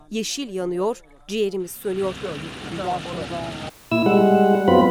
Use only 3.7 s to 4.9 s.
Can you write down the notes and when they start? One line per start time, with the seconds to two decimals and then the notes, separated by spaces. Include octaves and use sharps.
3.91 A#2 E4 E6
4.06 G3 G#3 F#5
4.68 F#2 F#3 B3 C4 F4 B5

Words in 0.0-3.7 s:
Yeşil yanıyor, ciğerimiz sönüyor.